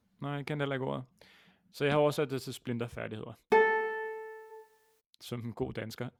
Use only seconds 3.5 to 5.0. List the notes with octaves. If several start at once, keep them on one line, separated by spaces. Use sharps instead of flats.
A4